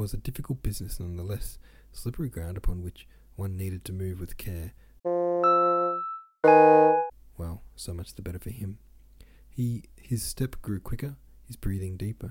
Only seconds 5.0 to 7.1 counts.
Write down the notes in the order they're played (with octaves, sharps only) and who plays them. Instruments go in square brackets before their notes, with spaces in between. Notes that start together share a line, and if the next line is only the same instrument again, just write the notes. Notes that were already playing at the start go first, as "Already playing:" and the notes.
[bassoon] F3
[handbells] E6
[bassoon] D#3 [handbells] B4 G#5